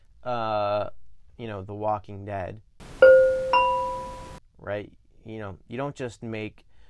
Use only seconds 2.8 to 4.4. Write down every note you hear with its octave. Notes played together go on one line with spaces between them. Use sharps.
C5
B5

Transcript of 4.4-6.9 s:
right? You know, you don't just make